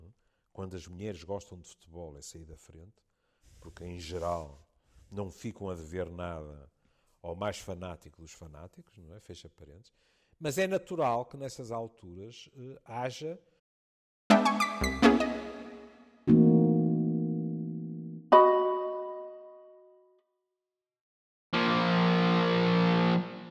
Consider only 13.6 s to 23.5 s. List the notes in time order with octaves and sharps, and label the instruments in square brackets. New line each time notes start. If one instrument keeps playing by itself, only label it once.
[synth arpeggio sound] G#3 B3 D4 E5 G5
G#5 C#6
D6 B6
C2 B6
A#3 B3 C#4 E4 G#4
D#5
[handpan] E3 A3 A#3 C4 D#4 F#4
[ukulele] F#4 D#5 B5
[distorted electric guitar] F3 A#3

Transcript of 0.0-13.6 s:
Não? É? Quando as mulheres gostam de futebol é sair da frente, porque em geral não ficam a dever nada ao mais fanático dos fanáticos, não é? Fecha parênteses. Mas é natural que nessas alturas eh, haja